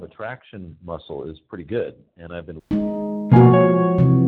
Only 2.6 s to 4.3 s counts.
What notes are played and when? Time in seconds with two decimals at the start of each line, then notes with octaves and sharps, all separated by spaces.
2.71 G#3 D#4
3.32 B2 F3 A#3 F#4 G#5
3.54 C#5
3.98 C3 E3